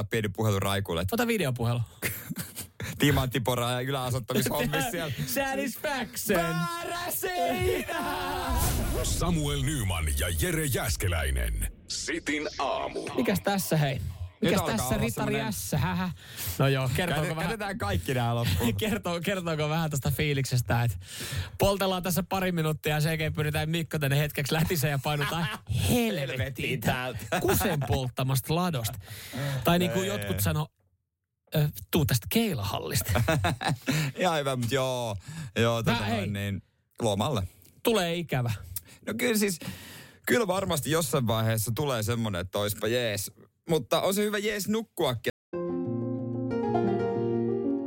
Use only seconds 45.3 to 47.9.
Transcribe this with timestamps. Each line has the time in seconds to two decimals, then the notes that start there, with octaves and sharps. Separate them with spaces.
45.53 F3 C5
45.69 C4
45.86 A#2
46.02 C4
46.18 A#2
46.35 C4
46.50 A#3 A#4
46.63 A#2 G#4
46.74 F4
46.83 G3 G4
46.99 F4 A#4
47.16 A#2
47.32 A#3
47.48 G4
47.64 C#4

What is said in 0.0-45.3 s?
pieni puhelu Raikulle, että Ota videopuhelu. timanttipora ja yläasottamishommissa siellä. Satisfaction. Väärä seinä! Samuel Nyman ja Jere Jäskeläinen. Sitin aamu. Mikäs tässä hei? Mikäs alkaa tässä Ritari S? Hähä. No joo, kertooko Käytetään, vähän, käytetään kaikki nämä loppuun. kertoo, kertooko vähän tästä fiiliksestä, että poltellaan tässä pari minuuttia ja sen jälkeen pyritään Mikko tänne hetkeksi lätiseen ja painutaan helvettiin täältä. Kusen polttamasta ladosta. Tai niin kuin jotkut sano, tuu tästä keilahallista. Ihan hyvä, mutta joo, joo tota hei. noin, niin lomalle. Tulee ikävä. No kyllä siis, kyllä varmasti jossain vaiheessa tulee semmoinen, että oispa jees. Mutta on se hyvä jees nukkuakin,